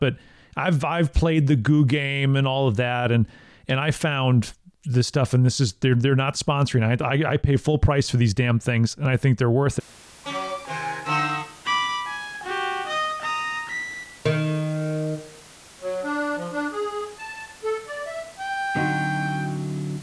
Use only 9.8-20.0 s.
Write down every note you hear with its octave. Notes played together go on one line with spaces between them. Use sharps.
F#3 C#4 D6
C3 D#3 C5 G#5
D3 F3 D#4 E6
B5 D6
G#5
F#4 G4
D#5 D#6
A#5 D#6
B6
D#3
F#3
D4
F3
D4
G#4
A5
A4
D5
E5
G5
D3 F#3 C4 D#4 F#4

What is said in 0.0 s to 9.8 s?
but I've I've played the goo game and all of that, and and I found this stuff, and this is they're they're not sponsoring. I, I I pay full price for these damn things, and I think they're worth